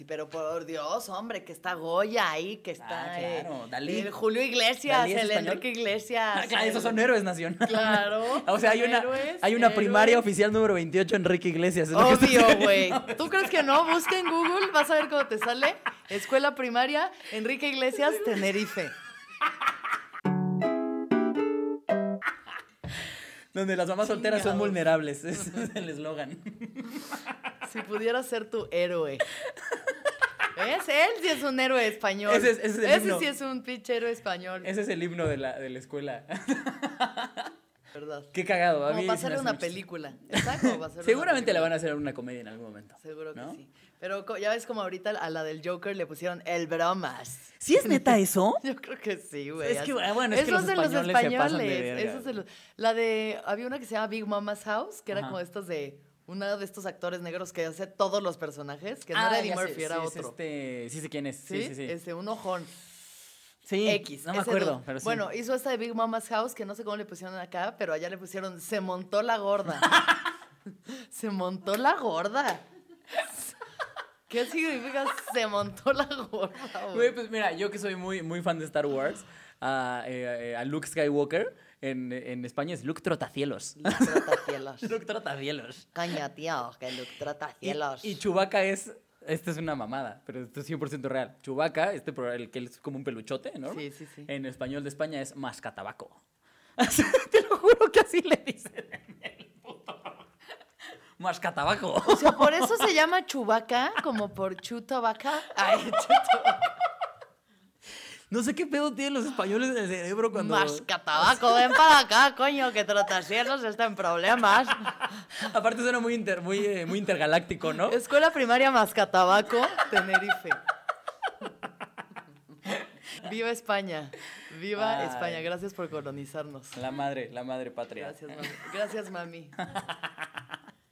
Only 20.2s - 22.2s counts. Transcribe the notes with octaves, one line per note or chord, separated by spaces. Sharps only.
D3 F#3
C4 E4 G#4 E5
A#3 D4 E4 F#4 G4
D4 G#4 A4
G3 C5 D#5 E5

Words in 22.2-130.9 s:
Donde las mamás solteras son vulnerables. Ese es el eslogan. Si pudiera ser tu héroe. ¿Ves? Él sí es un héroe español. Ese es- ese es el himno. sí es un pinche héroe español. Ese es el himno de la, de la escuela. ¿Verdad? Qué cagado. a Como mí para se me hacerle hace una película. Exacto, Seguramente la van a hacer una comedia en algún momento. Seguro que ¿no? sí. Pero ya ves como ahorita a la del Joker le pusieron el bromas. ¿Sí es neta eso? Yo creo que sí, güey. Es que, así- bueno, es que Eso los de los españoles se pasan de españoles. verga. eso es de los- La de. Había una que se llama Big Mama's House, que era como estos de. Uno de estos actores negros que hace todos los personajes, que no Ah, era Eddie sé, Murphy, era sí, es otro. este, sí sé quién es. Sí, ¿Sí? sí, sí. Este, un ojón. Sí, X. No me acuerdo, dude. pero sí. Bueno, hizo esta de Big Mama's House, que no sé cómo le pusieron acá, pero allá le pusieron Se montó la gorda. se montó la gorda. ¿Qué significa se montó la gorda? güey? Pues mira, yo que soy muy, muy fan de Star Wars, a, eh, eh, a Luke Skywalker, en, en España es Luke Trotacielos. Luke Trotacielos. Luke Trotacielos. Caña, tío, que Luke Y, Trotacielos. y Chewbacca es, esta es una mamada, pero esto es 100% real. Chewbacca, este el que es como un peluchote, ¿no? Sí, sí, sí. En español de España es mascatabaco. Te lo juro que así le dicen. Mascatabaco. O sea, por eso se llama Chubaca, como por chuta vaca. Ay, chuta No sé qué pedo tienen los españoles en el cerebro cuando... Mascatabaco, ven para acá, coño, que Trotacielos está en problemas. Aparte suena muy, inter, muy, eh, muy intergaláctico, ¿no? Escuela primaria Mascatabaco, Tenerife. Viva España. Viva Ay. España, gracias por colonizarnos. La madre, la madre patria. Gracias, mami. Gracias, mami.